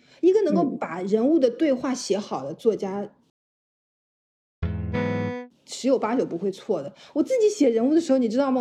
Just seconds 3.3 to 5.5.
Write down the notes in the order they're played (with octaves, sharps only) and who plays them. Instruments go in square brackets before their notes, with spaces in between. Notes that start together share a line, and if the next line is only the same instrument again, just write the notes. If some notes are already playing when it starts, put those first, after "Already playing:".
[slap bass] E2 G#2
[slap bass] G#2 E3 F#3 [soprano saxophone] B3